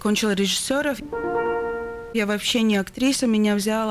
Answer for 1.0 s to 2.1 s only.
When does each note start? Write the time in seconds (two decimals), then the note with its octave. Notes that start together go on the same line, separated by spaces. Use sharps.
1.01 D4
1.13 A#4
1.24 F4
1.35 A#4
1.46 A#4